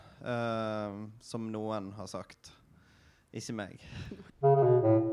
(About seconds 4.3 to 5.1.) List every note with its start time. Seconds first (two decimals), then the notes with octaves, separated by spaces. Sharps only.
4.43 C#3
4.55 C#3
4.63 B2
4.82 A2